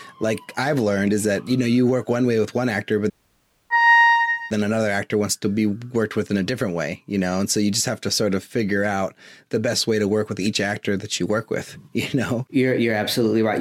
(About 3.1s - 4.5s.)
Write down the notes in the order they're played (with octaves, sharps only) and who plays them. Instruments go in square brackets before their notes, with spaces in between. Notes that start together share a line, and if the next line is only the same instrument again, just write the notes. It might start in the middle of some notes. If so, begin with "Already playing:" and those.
[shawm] A#5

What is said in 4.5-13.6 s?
then another actor wants to be worked with in a different way. You know, and so you just have to sort of figure out the best way to work with each actor that you work with. You know, you're you're absolutely right.